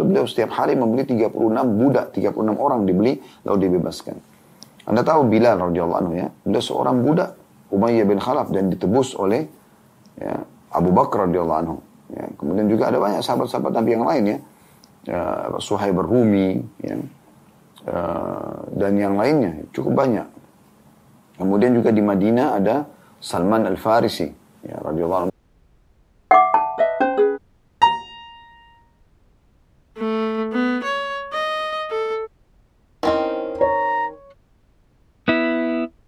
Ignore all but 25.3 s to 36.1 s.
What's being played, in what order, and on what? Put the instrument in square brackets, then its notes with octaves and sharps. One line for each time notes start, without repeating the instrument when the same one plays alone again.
[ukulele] E5 [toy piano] F#5 D6
[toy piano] A5
[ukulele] B4 D#5 E5
[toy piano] C#4 [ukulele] C5
[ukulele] G#4 B4
[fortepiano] A#5
[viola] A3
B3
C#5
D#5
A4
[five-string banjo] D#3 C4 C#4 [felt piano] E4 D#5
[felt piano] C#5 [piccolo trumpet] A#5
[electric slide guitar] B3 E4